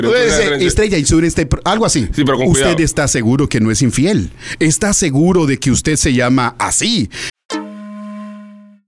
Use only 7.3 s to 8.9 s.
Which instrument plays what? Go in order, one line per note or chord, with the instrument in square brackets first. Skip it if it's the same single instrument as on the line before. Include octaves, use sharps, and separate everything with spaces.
[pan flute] G#3 [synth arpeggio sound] D#4 A4 C5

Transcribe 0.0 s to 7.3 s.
Dice, Estrella Insurance, te- algo así. Sí, pero con usted cuidado. está seguro que no es infiel. Está seguro de que usted se llama así.